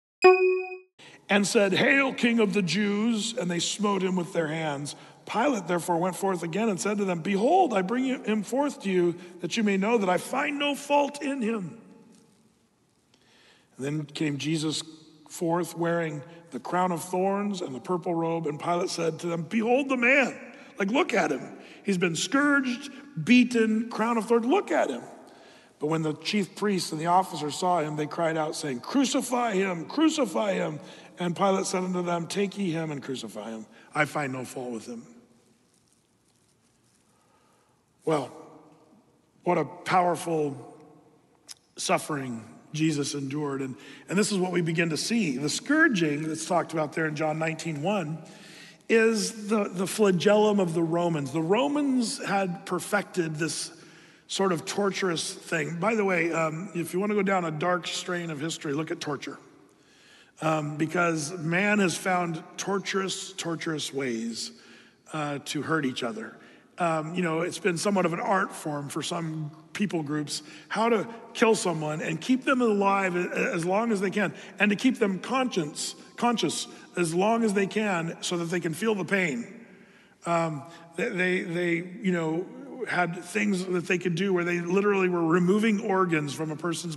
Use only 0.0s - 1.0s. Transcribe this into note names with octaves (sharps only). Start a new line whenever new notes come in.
F#4 D#7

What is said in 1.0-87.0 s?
and said, Hail, King of the Jews! And they smote him with their hands. Pilate therefore went forth again and said to them, Behold, I bring him forth to you that you may know that I find no fault in him. And then came Jesus forth wearing the crown of thorns and the purple robe, and Pilate said to them, Behold the man. Like, look at him. He's been scourged, beaten, crown of thorns. Look at him. But when the chief priests and the officers saw him, they cried out, saying, Crucify him, crucify him. And Pilate said unto them, Take ye him and crucify him. I find no fault with him. Well, what a powerful suffering Jesus endured. And, and this is what we begin to see. The scourging that's talked about there in John 19 1 is the, the flagellum of the Romans. The Romans had perfected this sort of torturous thing. By the way, um, if you want to go down a dark strain of history, look at torture um, because man has found torturous, torturous ways uh, to hurt each other. Um, you know, it's been somewhat of an art form for some people groups how to kill someone and keep them alive as long as they can, and to keep them conscious, conscious as long as they can, so that they can feel the pain. Um, they, they, you know, had things that they could do where they literally were removing organs from a person's